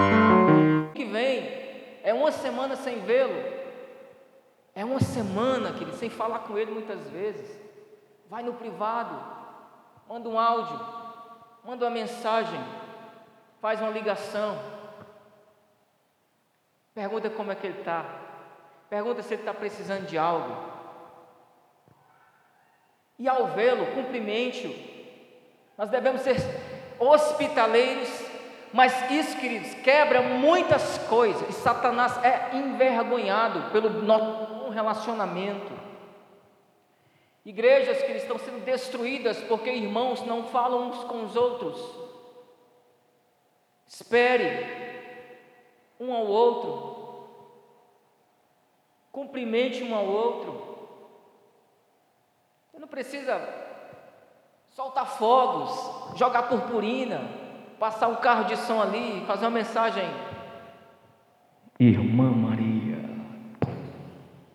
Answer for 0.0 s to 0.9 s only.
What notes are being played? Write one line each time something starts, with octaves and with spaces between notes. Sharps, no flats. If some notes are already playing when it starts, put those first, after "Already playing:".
Already playing: G2 C6
A3
F#3
D#3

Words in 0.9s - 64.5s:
que vem. É uma semana sem vê-lo. É uma semana, querido, sem falar com ele muitas vezes. Vai no privado, manda um áudio, manda uma mensagem, faz uma ligação. Pergunta como é que ele está. Pergunta se ele está precisando de algo. E ao vê-lo, cumprimente-o. Nós devemos ser hospitaleiros mas isso, queridos, quebra muitas coisas. E Satanás é envergonhado pelo nosso relacionamento. Igrejas que estão sendo destruídas porque irmãos não falam uns com os outros. Espere um ao outro. Cumprimente um ao outro. Você não precisa soltar fogos, jogar purpurina passar um carro de som ali, fazer uma mensagem. Irmã